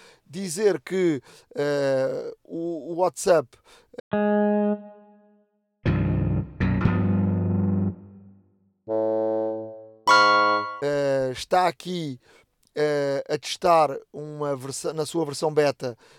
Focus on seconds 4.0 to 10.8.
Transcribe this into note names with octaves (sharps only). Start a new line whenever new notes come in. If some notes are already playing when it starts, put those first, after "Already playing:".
G#3
C2 G2 D#3 F3
B1 F#2 A#2
G2 F3 G3 B3
A2
G#2 B5 C#6 F6